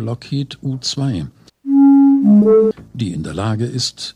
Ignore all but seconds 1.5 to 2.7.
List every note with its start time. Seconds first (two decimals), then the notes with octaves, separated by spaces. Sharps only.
1.66 C#4
2.23 G#3
2.44 A4